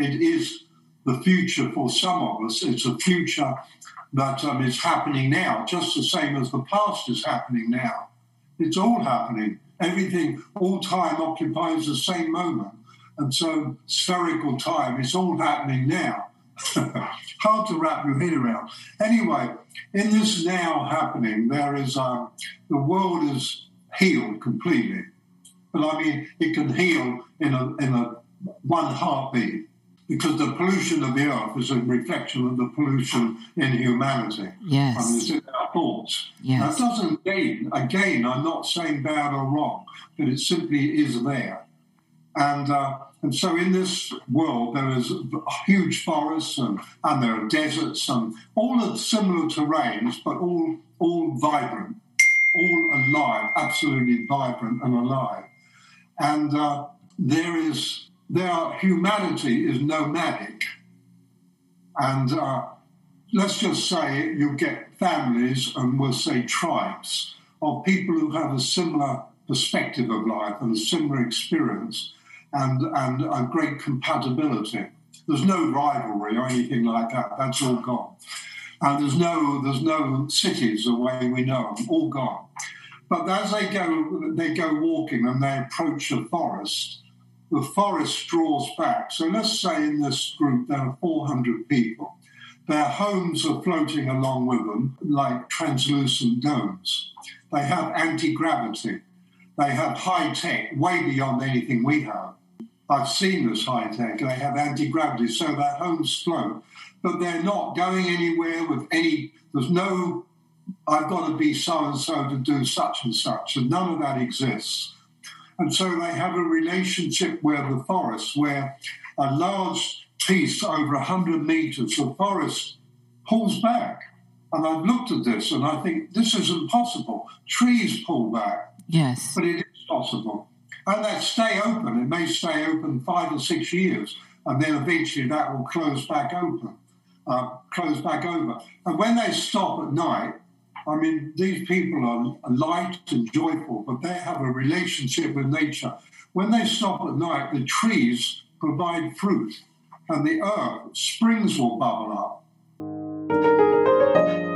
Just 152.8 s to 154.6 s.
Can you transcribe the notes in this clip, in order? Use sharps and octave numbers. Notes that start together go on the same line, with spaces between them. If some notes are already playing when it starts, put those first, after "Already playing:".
Already playing: G#2 D#3
G2 D#3 A#4
A#4
G#4
A#4
C5
C#5
G2 F3 D#5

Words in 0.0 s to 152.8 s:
It is the future for some of us. It's a future that um, is happening now, just the same as the past is happening now. It's all happening. Everything, all time occupies the same moment. And so spherical time, it's all happening now. Hard to wrap your head around. Anyway, in this now happening, there is um, the world is healed completely. But I mean, it can heal in a in a one heartbeat because the pollution of the earth is a reflection of the pollution in humanity. Yes. And it's in our thoughts. Yes. That doesn't again, again, I'm not saying bad or wrong, but it simply is there. And uh, and so in this world there is huge forests and, and there are deserts and all of similar terrains, but all all vibrant, all alive, absolutely vibrant and alive. And uh, there is their humanity is nomadic. And uh, let's just say you get families and we'll say tribes of people who have a similar perspective of life and a similar experience and, and a great compatibility. There's no rivalry or anything like that. That's all gone. And there's no there's no cities the way we know them, all gone. But as they go they go walking and they approach a forest, the forest draws back. So let's say in this group there are 400 people. Their homes are floating along with them like translucent domes. They have anti gravity. They have high tech, way beyond anything we have. I've seen this high tech. They have anti gravity, so their homes float, but they're not going anywhere with any. There's no, I've got to be so and so to do such and such, and none of that exists. And so they have a relationship with the forest where a large piece over 100 meters of forest pulls back. And I've looked at this and I think this is impossible. Trees pull back. Yes. But it is possible. And that stay open. It may stay open five or six years, and then eventually that will close back open, uh, close back over. And when they stop at night, I mean, these people are light and joyful, but they have a relationship with nature. When they stop at night, the trees provide fruit, and the earth, springs will bubble up,